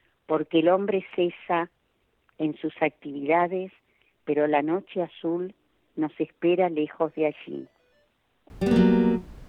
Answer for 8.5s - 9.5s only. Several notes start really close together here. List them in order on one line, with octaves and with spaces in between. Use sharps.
G3 B3 A#3 F#3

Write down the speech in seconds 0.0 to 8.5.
porque el hombre cesa en sus actividades, pero la noche azul nos espera lejos de allí.